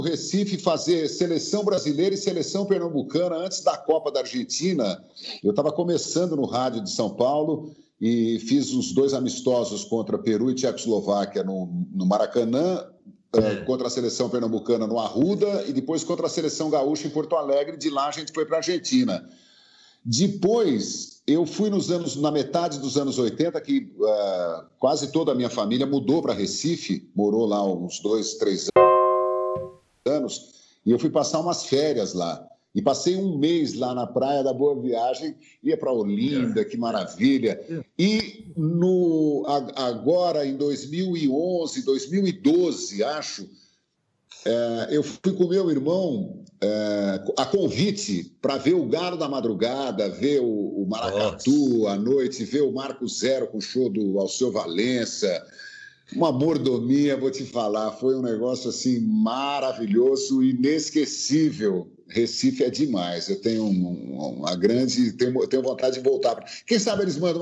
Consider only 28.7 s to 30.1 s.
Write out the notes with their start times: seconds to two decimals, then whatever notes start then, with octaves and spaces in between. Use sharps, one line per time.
28.76 F#4 C5 D#5 C6